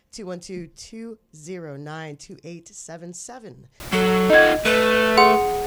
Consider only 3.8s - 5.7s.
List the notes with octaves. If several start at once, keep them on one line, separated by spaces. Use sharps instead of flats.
F#3 A4
D#4 F4 D#5 F#5 G#6
A3 B4
G#4 F#5 C6